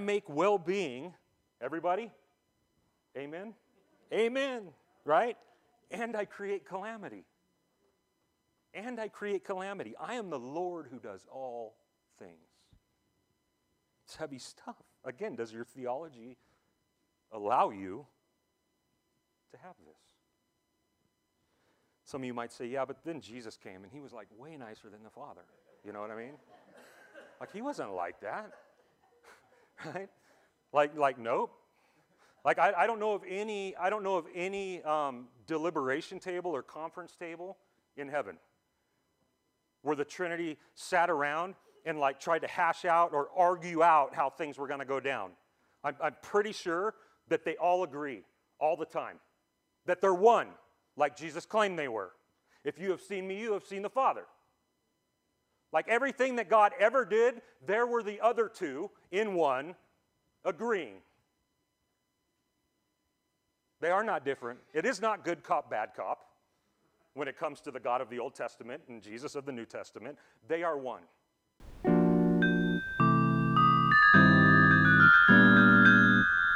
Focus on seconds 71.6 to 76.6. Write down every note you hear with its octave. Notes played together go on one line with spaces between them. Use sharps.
F3 A#3 D4 F#4
G6
C3 E3 A3 D6
D#6
A6
G#6
G2 D#3 G3 C4 E4 G6
G6
F#6
F6
G6
A#2 G3 B3 D4 G#6
G6
G6